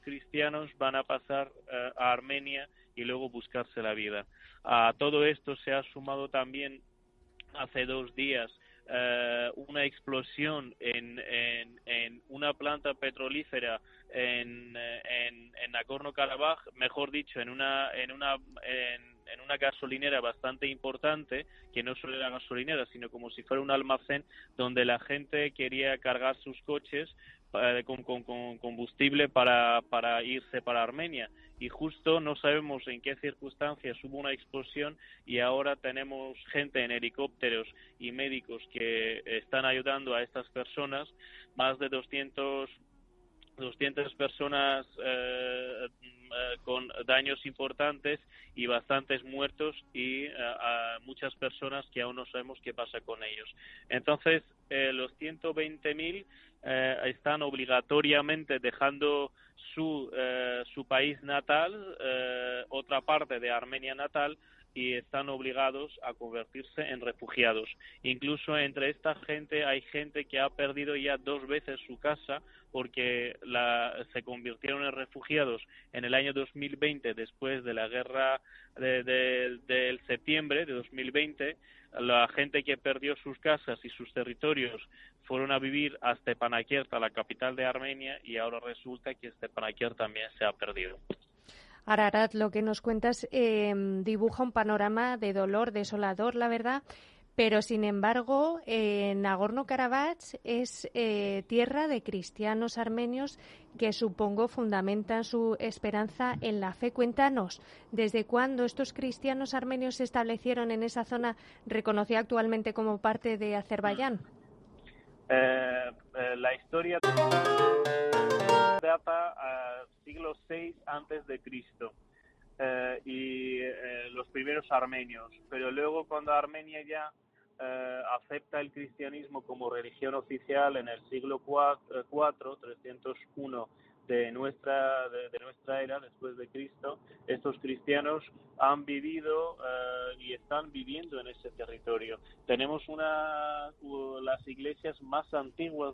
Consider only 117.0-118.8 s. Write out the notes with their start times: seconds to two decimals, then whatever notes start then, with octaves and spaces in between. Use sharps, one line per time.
117.03 C3 G4
117.17 D#4
117.31 F3 F4
117.45 G#4
117.58 D3
117.85 D3
118.13 A#2 A#4
118.30 C5
118.40 G3
118.49 A#4